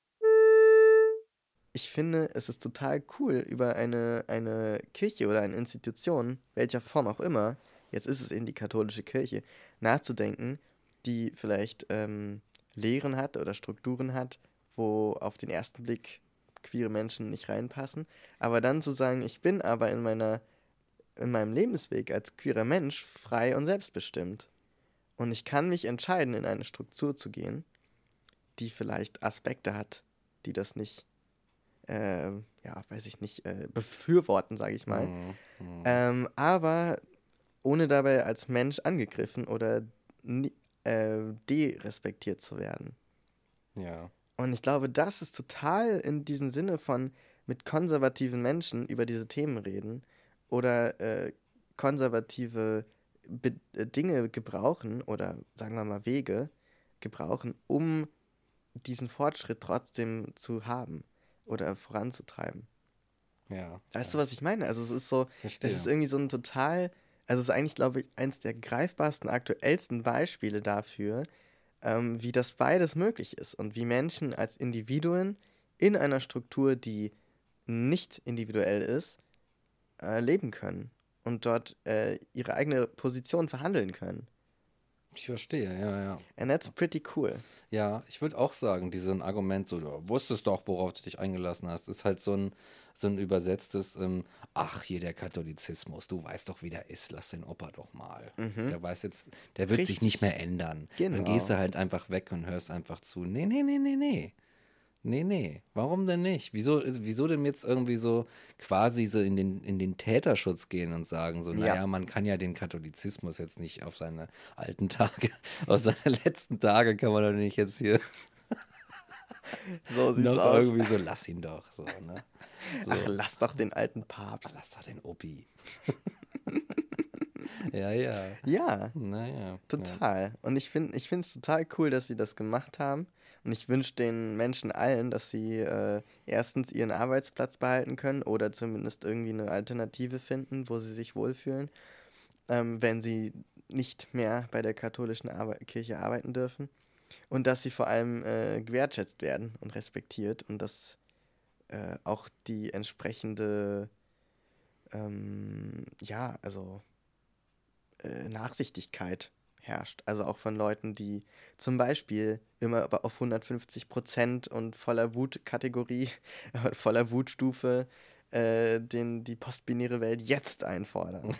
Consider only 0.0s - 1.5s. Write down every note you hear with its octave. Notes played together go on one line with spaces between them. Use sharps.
A4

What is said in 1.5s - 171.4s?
ich finde, es ist total cool, über eine, eine Kirche oder eine Institution, welcher Form auch immer, jetzt ist es eben die katholische Kirche, nachzudenken, die vielleicht ähm, Lehren hat oder Strukturen hat, wo auf den ersten Blick queere Menschen nicht reinpassen. Aber dann zu sagen, ich bin aber in meiner in meinem Lebensweg als queerer Mensch frei und selbstbestimmt. Und ich kann mich entscheiden, in eine Struktur zu gehen, die vielleicht Aspekte hat, die das nicht, äh, ja, weiß ich nicht, äh, befürworten, sage ich mal. Mhm. Ähm, aber ohne dabei als Mensch angegriffen oder äh, derespektiert zu werden. Ja. Und ich glaube, das ist total in diesem Sinne von mit konservativen Menschen über diese Themen reden oder äh, konservative Be äh, Dinge gebrauchen oder sagen wir mal Wege gebrauchen, um diesen Fortschritt trotzdem zu haben oder voranzutreiben. Ja. Weißt du, was ich meine? Also es ist so, Verstehe. es ist irgendwie so ein total, also es ist eigentlich, glaube ich, eins der greifbarsten, aktuellsten Beispiele dafür, ähm, wie das beides möglich ist und wie Menschen als Individuen in einer Struktur, die nicht individuell ist, äh, leben können und dort äh, ihre eigene Position verhandeln können. Ich verstehe, ja, ja. And that's pretty cool. Ja, ich würde auch sagen, dieses Argument, so, du wusstest doch, worauf du dich eingelassen hast, ist halt so ein, so ein übersetztes, ähm, ach, hier der Katholizismus, du weißt doch, wie der ist, lass den Opa doch mal. Der weiß jetzt, der wird sich Richtig. nicht mehr ändern. Dann Genau. gehst du halt einfach weg und hörst einfach zu. Nee, nee, nee, nee, nee. Nee, nee. Warum denn nicht? Wieso, wieso denn jetzt irgendwie so quasi so in den, in den Täterschutz gehen und sagen, so, Ja. naja, man kann ja den Katholizismus jetzt nicht auf seine alten Tage, aus seine letzten Tage kann man doch nicht jetzt hier So sieht's aus. irgendwie so, lass ihn doch. So, ne? so. Ach, lass doch den alten Papst. Lass doch den Opi. ja, ja. Ja, Naja. Total. Und ich finde ich es total cool, dass sie das gemacht haben. Und ich wünsche den Menschen allen, dass sie äh, erstens ihren Arbeitsplatz behalten können oder zumindest irgendwie eine Alternative finden, wo sie sich wohlfühlen, ähm, wenn sie nicht mehr bei der katholischen Arbe Kirche arbeiten dürfen. Und dass sie vor allem äh, gewertschätzt werden und respektiert und dass äh, auch die entsprechende, ähm, ja, also äh, Nachsichtigkeit herrscht. Also auch von Leuten, die zum Beispiel immer auf 150 Prozent und voller Wutkategorie, voller Wutstufe äh, den, die postbinäre Welt jetzt einfordern.